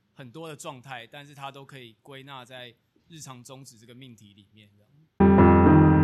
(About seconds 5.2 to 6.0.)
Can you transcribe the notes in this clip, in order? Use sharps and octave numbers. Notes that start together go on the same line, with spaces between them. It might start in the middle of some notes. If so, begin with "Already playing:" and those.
Already playing: F2 G3
F2
D#3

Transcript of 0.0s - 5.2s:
很多的状态，但是它都可以归纳在日常终止这个命题里面的。